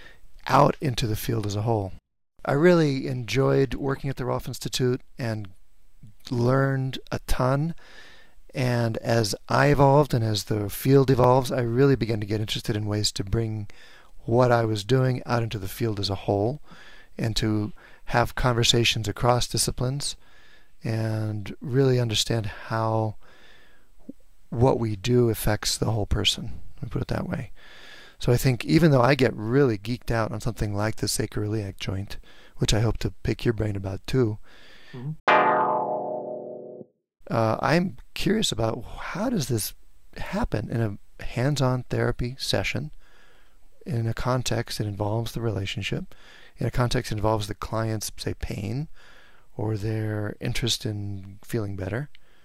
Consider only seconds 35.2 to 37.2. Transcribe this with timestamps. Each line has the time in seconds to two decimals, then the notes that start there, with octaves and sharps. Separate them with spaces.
35.28 B2 D3 F3 G#3 D4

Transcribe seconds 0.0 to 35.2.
out into the field as a whole. I really enjoyed working at the Rolf Institute and learned a ton. And as I evolved and as the field evolves, I really began to get interested in ways to bring what I was doing out into the field as a whole and to have conversations across disciplines and really understand how what we do affects the whole person. Let me put it that way. So I think even though I get really geeked out on something like the sacroiliac joint, which I hope to pick your brain about too, mm-hmm.